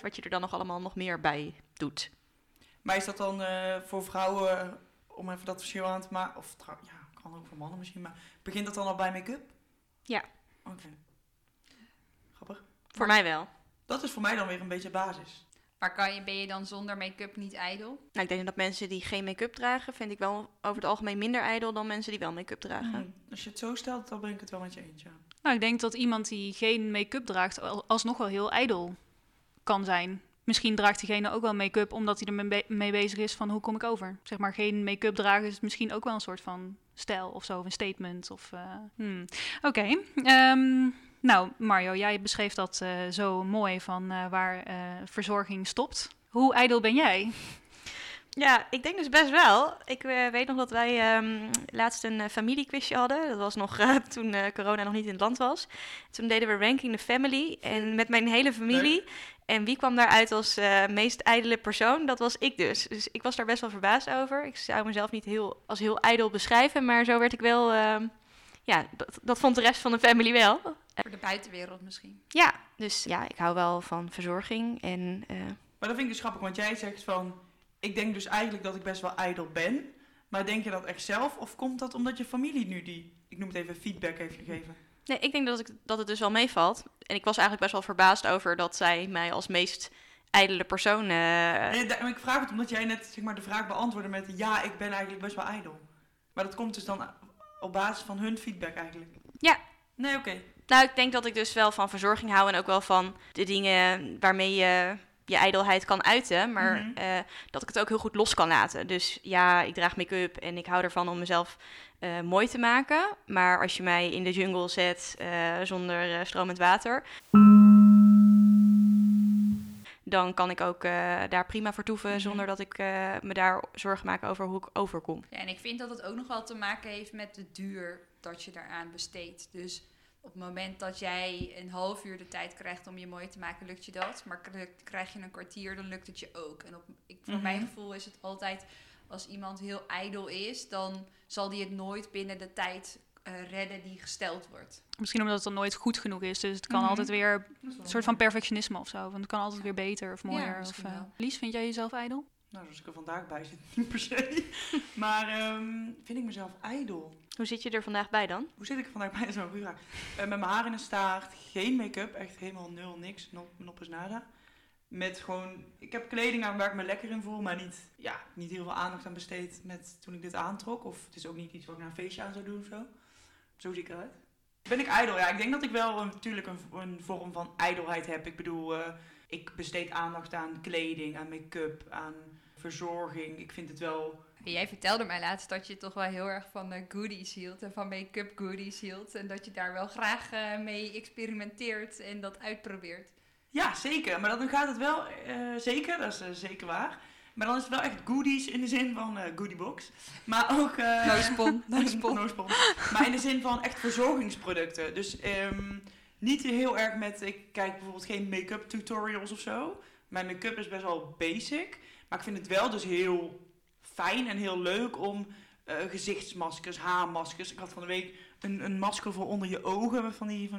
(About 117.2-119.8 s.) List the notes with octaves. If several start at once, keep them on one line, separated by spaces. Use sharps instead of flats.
G#3 E6